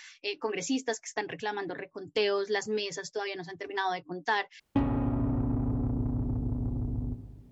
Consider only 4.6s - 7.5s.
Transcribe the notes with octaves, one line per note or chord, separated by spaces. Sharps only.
D1 G#1 B2 C#4